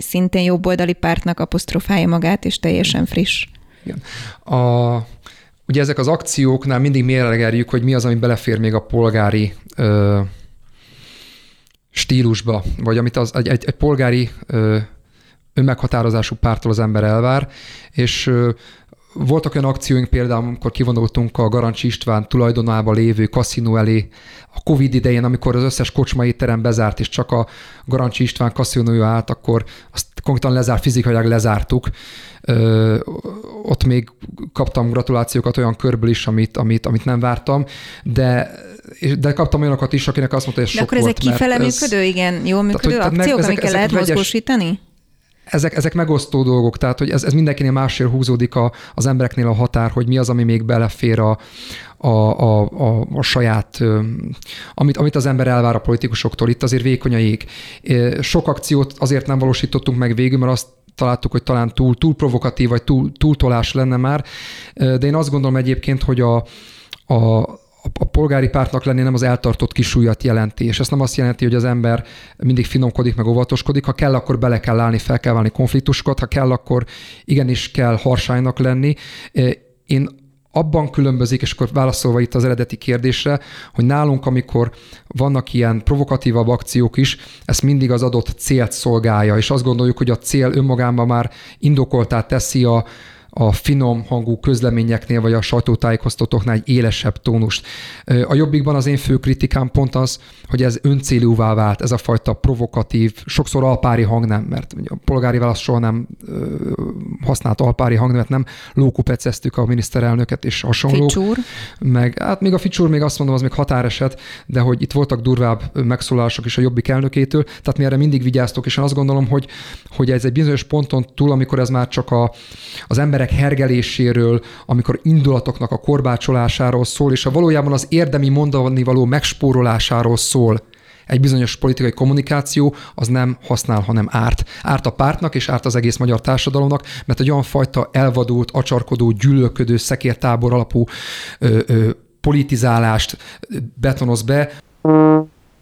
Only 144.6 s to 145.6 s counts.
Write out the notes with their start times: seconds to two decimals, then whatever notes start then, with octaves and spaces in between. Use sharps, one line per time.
144.85 D#3